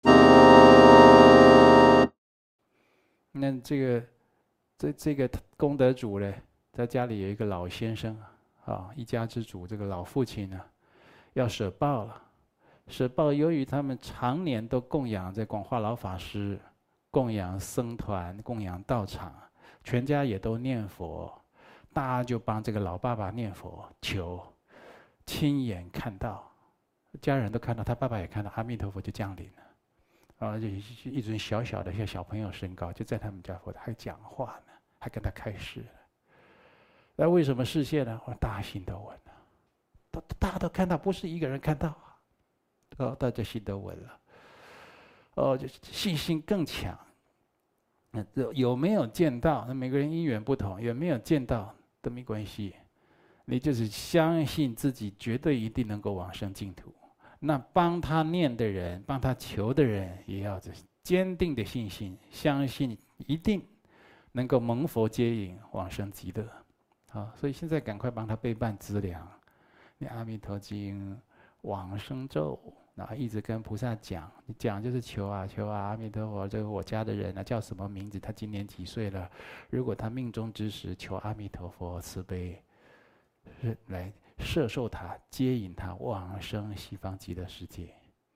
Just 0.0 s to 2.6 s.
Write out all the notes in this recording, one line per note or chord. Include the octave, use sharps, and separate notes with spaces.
E2 C3 A#3 C4 D#4 A#5